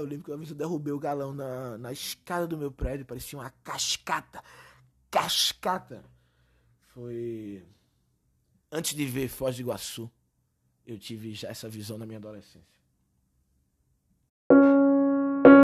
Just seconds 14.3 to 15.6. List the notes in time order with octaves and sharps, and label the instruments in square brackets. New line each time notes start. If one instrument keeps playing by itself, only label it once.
[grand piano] C#4
C#4